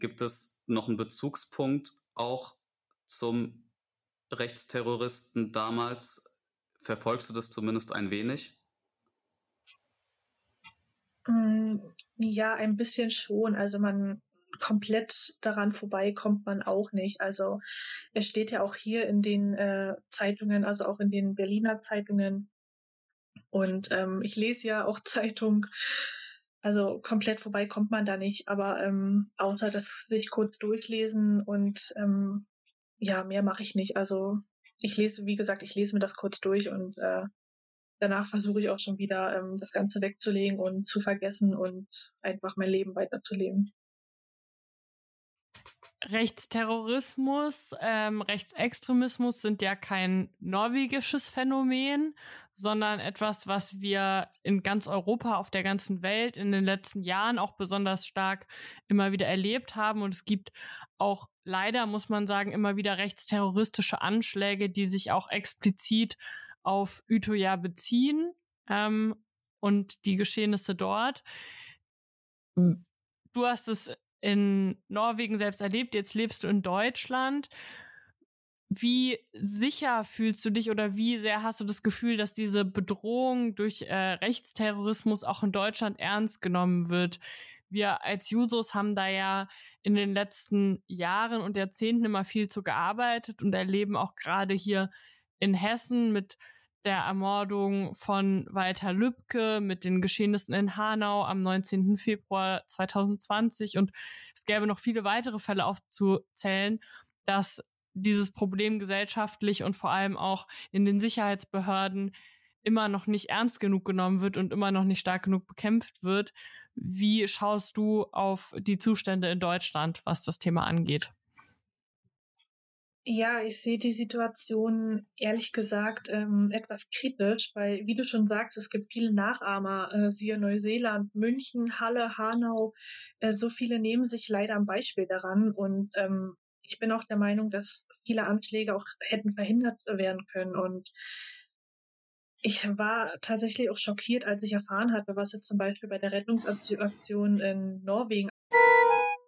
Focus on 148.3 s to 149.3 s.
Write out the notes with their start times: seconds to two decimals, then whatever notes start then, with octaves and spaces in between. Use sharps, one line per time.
148.53 A#4 B4 B6
148.89 G#5